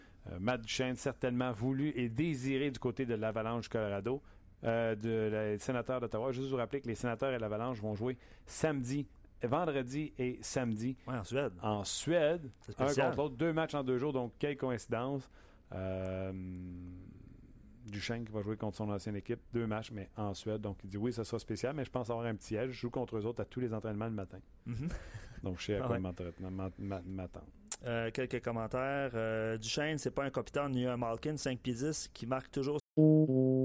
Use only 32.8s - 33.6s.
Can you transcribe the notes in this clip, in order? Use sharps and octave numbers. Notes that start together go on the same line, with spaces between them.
D#3
C3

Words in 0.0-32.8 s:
Euh, Matt Duchesne, certainement voulu et désiré du côté de l'Avalanche Colorado, euh, de les sénateurs d'Ottawa. Juste vous rappeler que les sénateurs et l'Avalanche vont jouer samedi, vendredi et samedi. en Suède. En Suède. Un contre l'autre, deux matchs en deux jours, donc quelle coïncidence. Euh, Duchesne qui va jouer contre son ancienne équipe, deux matchs, mais en Suède. Donc, il dit oui, ça sera spécial, mais je pense avoir un petit edge. Je joue contre eux autres à tous les entraînements le matin. Mm-hmm. Donc, je sais à quoi m'attendre. Euh, quelques commentaires. Euh, Duchesne, c'est pas un capitaine ni un Malkin 5 pieds 10 qui marque toujours